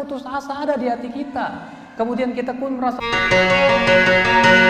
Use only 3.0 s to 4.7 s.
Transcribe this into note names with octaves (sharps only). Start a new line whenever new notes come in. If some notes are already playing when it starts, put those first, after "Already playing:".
Already playing: A#3
F#3
F#3
C#4
A#3
F#3
F#3
A#3
F#3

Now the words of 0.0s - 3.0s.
putus asa ada di hati kita. Kemudian kita pun merasa